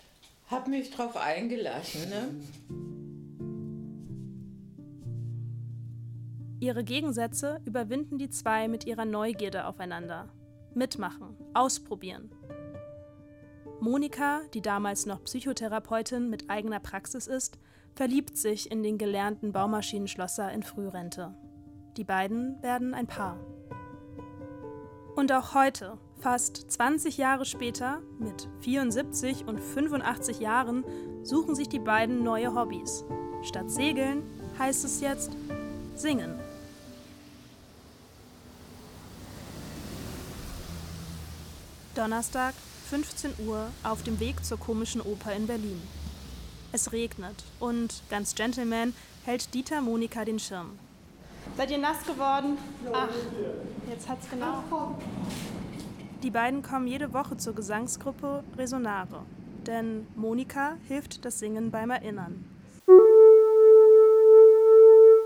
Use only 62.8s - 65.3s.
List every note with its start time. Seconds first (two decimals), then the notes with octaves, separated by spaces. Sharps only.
62.88 F#4
62.99 A4